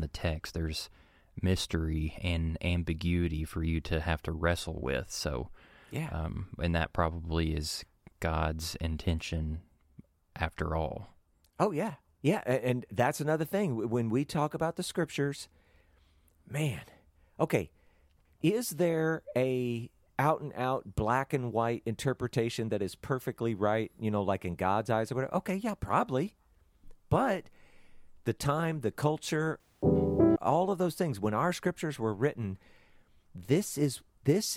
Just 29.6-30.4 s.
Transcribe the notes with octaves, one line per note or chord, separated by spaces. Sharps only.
E2 D3 G3 B3
A2 G3 E4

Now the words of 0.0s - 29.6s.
the text. There's mystery and ambiguity for you to have to wrestle with. So, yeah, um, and that probably is God's intention after all. Oh yeah, yeah, and that's another thing. When we talk about the scriptures, man, okay, is there a out and out black and white interpretation that is perfectly right, you know, like in God's eyes or whatever? Okay, yeah, probably. But the time, the culture,